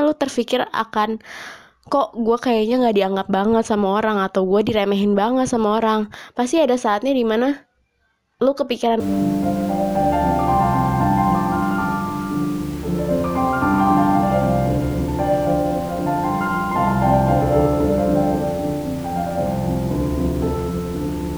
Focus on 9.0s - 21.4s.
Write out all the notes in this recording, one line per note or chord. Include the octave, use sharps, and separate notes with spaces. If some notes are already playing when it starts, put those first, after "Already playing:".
Already playing: G2 A4 D5
D3 F3
G2 C5 F5
F3 D5 G5
D2 D5 G5
F5 A5
C3 F3
D6
C2 G5 C6
F5 A5
C3 F3 G5 C6
G5 C6
G2 F5 A5
G5 C6
F3
A5 D6
G2 C6 F6
F6
D3 F3 A5 D6
G2
D3 F3
D2
D3 F3 A4
D5
F2 C5
D6
C3 F3 G5 C6
F6
G2 A5 D6
D6
G5 C6
D3 F3
F5 A5
C2 F5
D5
C5 F5
C3 F3
D2
C3 F3
A5
D2 D5 G5
D3 F3 C5 F5
F2 C5
C5 F5
D3 F3
F5 A5
G2 G5 C6
C6 F6
F3
C6
C2 F5 A5
A5
C3 F3 D5 G5
D2 C5 F5
A4 D5
D3 F3 A4
C5
G2 A4 D5
C5 F5
D3 F3
D5 G5
F2 A4 D5
D3 F3
F2
G5
F3 F5
D5
C2 C5
F3
C3
D2
C3 F3
F2 A4
F3
D2
F3